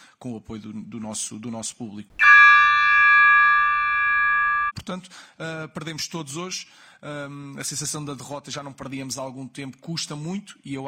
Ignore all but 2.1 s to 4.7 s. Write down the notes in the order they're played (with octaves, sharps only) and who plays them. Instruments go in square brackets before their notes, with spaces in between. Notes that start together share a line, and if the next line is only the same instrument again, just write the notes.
[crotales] D6 F#6 G#6 A6 D7 E7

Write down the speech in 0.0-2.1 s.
com o apoio do, do nosso, do nosso público.